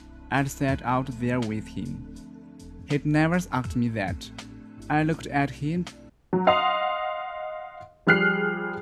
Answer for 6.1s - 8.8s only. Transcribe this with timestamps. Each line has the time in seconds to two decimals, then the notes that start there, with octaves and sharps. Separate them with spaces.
6.33 F#3
6.47 D#5 F5 F#5 C6 D#6
8.07 F3 G3 G#4 F6 F#6 C7